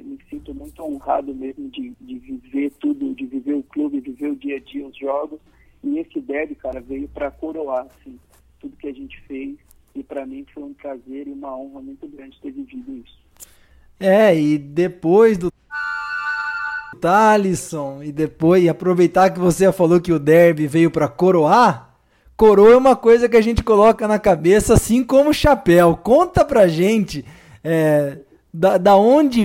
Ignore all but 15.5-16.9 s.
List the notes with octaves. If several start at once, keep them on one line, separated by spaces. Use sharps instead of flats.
A5 D6 F6 F#6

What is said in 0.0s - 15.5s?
me sinto muito honrado mesmo de, de viver tudo, de viver o clube, de viver o dia a dia, os jogos. E esse derby, cara, veio para coroar assim, tudo que a gente fez. E para mim foi um prazer e uma honra muito grande ter vivido isso. É, e depois do